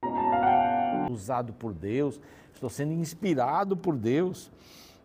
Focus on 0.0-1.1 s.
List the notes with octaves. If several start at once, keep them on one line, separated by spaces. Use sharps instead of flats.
B2 G#3 C#4 E4 A#5
A5
F5
F#5
G5
D3 F#3